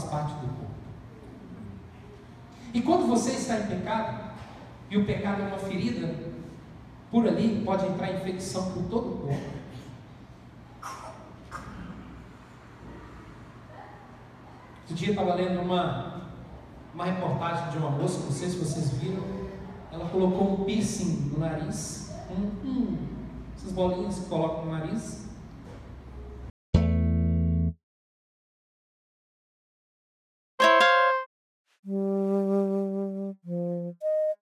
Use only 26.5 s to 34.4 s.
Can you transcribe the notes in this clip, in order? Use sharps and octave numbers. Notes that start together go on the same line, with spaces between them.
E2 A3
E4 C5 C#5 C#6
C#5 F5 C6
G3
F3
D#5